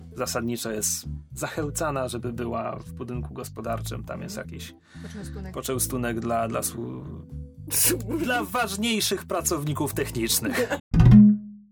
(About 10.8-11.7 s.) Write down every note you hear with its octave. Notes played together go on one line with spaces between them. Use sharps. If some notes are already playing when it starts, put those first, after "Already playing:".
E3
B2
F4
G#3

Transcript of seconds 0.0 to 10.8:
zasadniczo jest zachęcana, żeby była w budynku gospodarczym. Tam jest jakiś poczęstunek dla, dla, słu- dla ważniejszych pracowników technicznych.